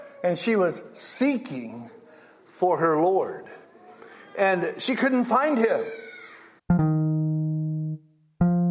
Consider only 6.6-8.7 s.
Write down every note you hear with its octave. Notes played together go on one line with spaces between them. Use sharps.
F3
D#3
F3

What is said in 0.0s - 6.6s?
and she was seeking for her Lord and she couldn't find him.